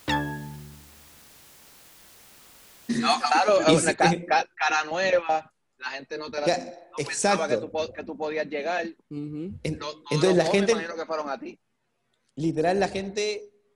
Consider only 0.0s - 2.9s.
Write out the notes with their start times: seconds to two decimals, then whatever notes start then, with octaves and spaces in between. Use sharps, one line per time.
0.08 D2 A5 G#6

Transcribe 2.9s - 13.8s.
No, claro, es una sí. ca- ca- cara nueva, la gente no te la Ya, no pensaba que exacto. tú, que tú podías llegar. No, no, entonces la gente, que fueron a ti. literal, la gente